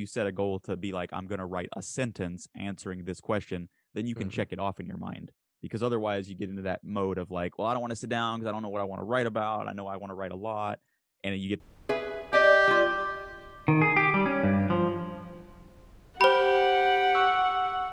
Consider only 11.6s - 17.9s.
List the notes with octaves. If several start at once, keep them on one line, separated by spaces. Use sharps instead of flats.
G#4 B4 E5
G4 D5 D#5 G5
G3 F4
D#3
G#4
G4
G3
C#4
G2
F3
G4 C5 F#5 B5
C#6 E6 F#6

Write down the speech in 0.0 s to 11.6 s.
you set a goal to be like i'm going to write a sentence answering this question then you can Mhm. check it off in your mind because otherwise you get into that mode of like well i don't want to sit down because i don't know what i want to write about. I know i want to write a lot. And you get